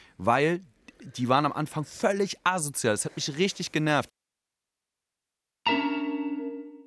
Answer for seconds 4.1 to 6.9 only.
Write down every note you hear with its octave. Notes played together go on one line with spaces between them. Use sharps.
C#4 D4 A#4 E5 A5 A#5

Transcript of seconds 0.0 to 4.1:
Weil die waren am Anfang völlig asozial. Das hat mich richtig genervt.